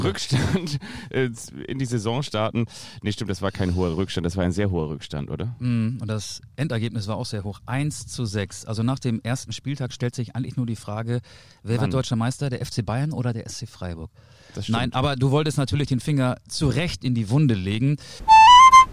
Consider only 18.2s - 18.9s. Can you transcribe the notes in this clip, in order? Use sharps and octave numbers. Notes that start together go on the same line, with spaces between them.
A5
B5
C6
C6